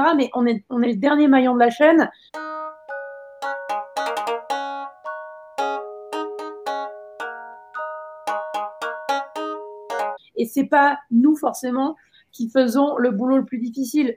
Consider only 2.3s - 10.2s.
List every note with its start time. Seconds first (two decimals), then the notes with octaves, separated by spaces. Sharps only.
2.34 D#4 D#5 A#5 F#6
2.88 C#5 G#5 D#6 F#6
3.42 C#4 C#5 A#5 C#6 F#6
3.69 G#3
3.96 C#4 D#5 G#5 D#6 F#6
4.06 A#3
4.17 G#3
4.27 A#3
4.50 C#4 F#5 C#6 F#6
5.04 D#5 A#5 C#6 F#6
5.58 C#4 G#4 D#5 F#5 D#6
6.12 D#4 G#4 F#5 D#6
6.39 D#4
6.66 C#4 D#5 F#5 C#6 F#6
7.20 A#3 F#5 A#5 F#6
7.74 D#5 A#5 D#6 F#6
8.27 G#3 D#5 A#5 C#6 F#6
8.54 G#3
8.82 A#3 D#5 A#5 C#6 F#6
9.09 C#4
9.36 D#4 G#4 D#5 A#5
9.90 A#3 C#5 F#5 A#5 F#6
9.99 G#3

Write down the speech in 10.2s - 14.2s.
et c'est pas nous forcément qui faisons le boulot le plus difficile.